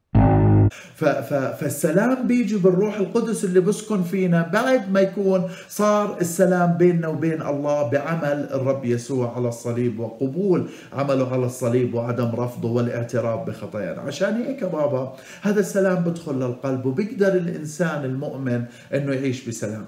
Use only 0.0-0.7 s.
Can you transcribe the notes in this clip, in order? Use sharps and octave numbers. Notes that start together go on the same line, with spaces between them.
G#1